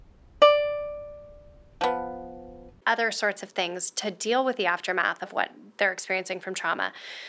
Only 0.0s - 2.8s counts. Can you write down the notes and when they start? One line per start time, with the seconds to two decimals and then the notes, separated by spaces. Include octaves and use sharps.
0.42 D5
1.81 F3 B3